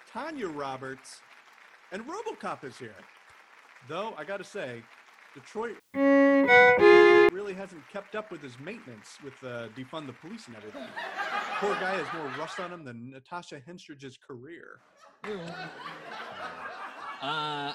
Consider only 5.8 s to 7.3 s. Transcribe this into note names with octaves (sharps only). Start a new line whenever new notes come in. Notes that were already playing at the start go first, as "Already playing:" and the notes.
C#4
B4 F#5
F4 G#4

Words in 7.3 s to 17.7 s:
really hasn't kept up with his maintenance with uh, defund the police and everything. Poor guy has more rust on him than Natasha Henstridge's career. Uh,